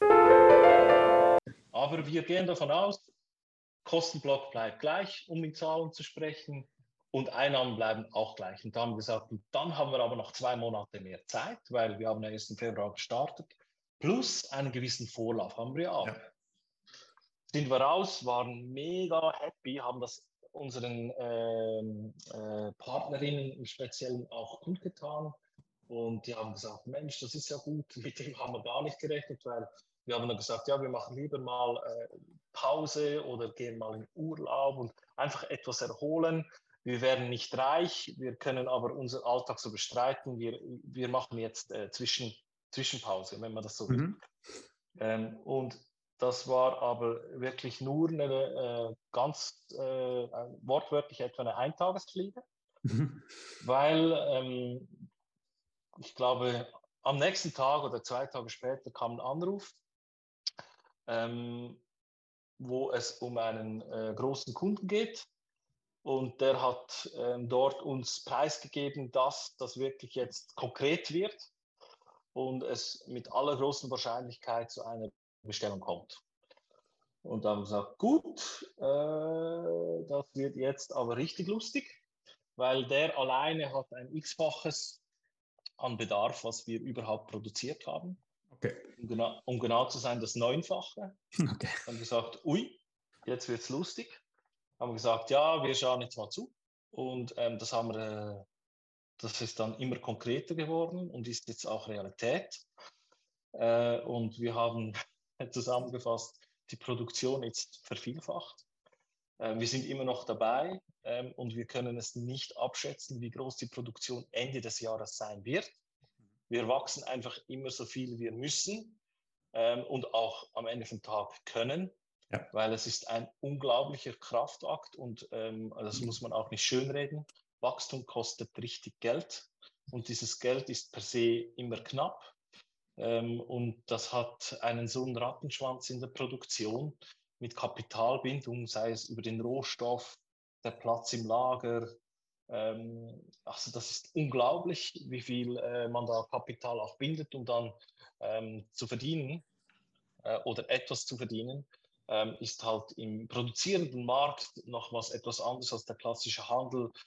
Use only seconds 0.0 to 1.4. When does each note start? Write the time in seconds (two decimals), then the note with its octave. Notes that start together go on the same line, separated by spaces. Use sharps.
0.02 G#4
0.10 F4 A4
0.25 B4
0.29 A4 C5
0.49 B4 D5
0.63 F5
0.69 C5 E5
0.89 D5 F5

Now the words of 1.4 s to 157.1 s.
Aber wir gehen davon aus, Kostenblock bleibt gleich, um in Zahlen zu sprechen und Einnahmen bleiben auch gleich. Und da haben wir gesagt, dann haben wir aber noch zwei Monate mehr Zeit, weil wir haben ja erst im Februar gestartet, plus einen gewissen Vorlauf haben wir auch. Ja sind wir raus, waren mega happy, haben das unseren ähm, äh, Partnerinnen im Speziellen auch kundgetan. Und die haben gesagt, Mensch, das ist ja gut, mit dem haben wir gar nicht gerechnet, weil wir haben dann gesagt, ja, wir machen lieber mal äh, Pause oder gehen mal in Urlaub und einfach etwas erholen. Wir werden nicht reich, wir können aber unseren Alltag so bestreiten. Wir, wir machen jetzt äh, Zwischen, Zwischenpause, wenn man das so will. Mhm. Ähm, und das war aber wirklich nur eine äh, ganz äh, wortwörtlich etwa eine Eintagesfliege, mhm. weil ähm, ich glaube, am nächsten Tag oder zwei Tage später kam ein Anruf, ähm, wo es um einen äh, großen Kunden geht. Und der hat ähm, dort uns preisgegeben, dass das wirklich jetzt konkret wird und es mit aller großen Wahrscheinlichkeit zu einer Bestellung kommt. Und dann haben wir gesagt, gut, äh, das wird jetzt aber richtig lustig, weil der alleine hat ein x-faches an Bedarf, was wir überhaupt produziert haben. Okay. Um, genau, um genau zu sein, das Neunfache. Okay. Haben wir gesagt, ui, jetzt wird es lustig. Haben wir gesagt, ja, wir schauen jetzt mal zu. Und ähm, das haben wir, äh, das ist dann immer konkreter geworden und ist jetzt auch Realität. Äh, und wir haben zusammengefasst die Produktion jetzt vervielfacht. Äh, wir sind immer noch dabei ähm, und wir können es nicht abschätzen, wie groß die Produktion Ende des Jahres sein wird. Wir wachsen einfach immer so viel wir müssen ähm, und auch am Ende vom Tag können, ja. weil es ist ein unglaublicher Kraftakt und ähm, das muss man auch nicht schönreden. Wachstum kostet richtig Geld und dieses Geld ist per se immer knapp. Ähm, und das hat einen so einen Rattenschwanz in der Produktion mit Kapitalbindung, sei es über den Rohstoff, der Platz im Lager. Ähm, also das ist unglaublich, wie viel äh, man da Kapital auch bindet, um dann ähm, zu verdienen äh, oder etwas zu verdienen. Ähm, ist halt im produzierenden Markt noch was etwas anderes als der klassische Handel,